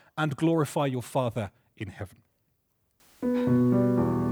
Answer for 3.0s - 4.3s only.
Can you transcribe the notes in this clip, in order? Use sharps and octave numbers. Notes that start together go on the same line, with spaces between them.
B3
B2
G3
E2